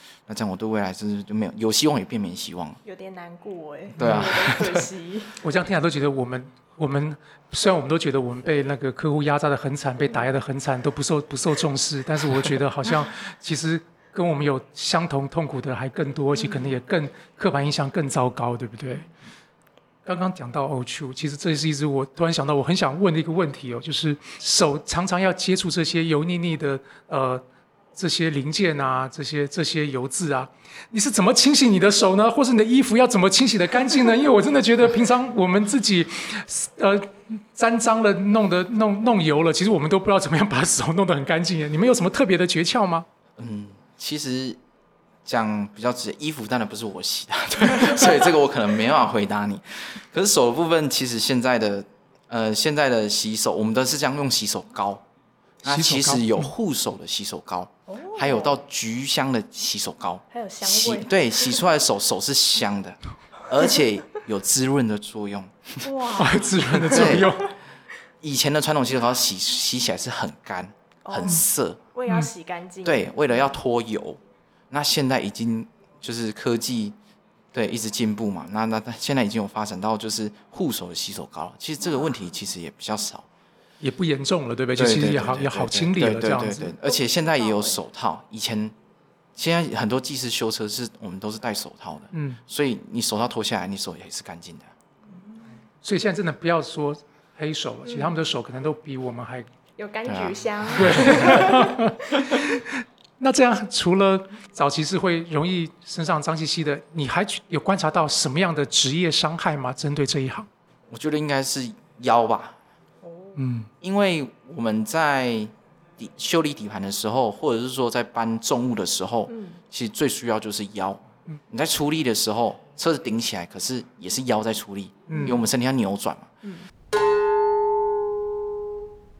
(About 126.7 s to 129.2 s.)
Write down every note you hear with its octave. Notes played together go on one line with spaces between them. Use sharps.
G#3 A5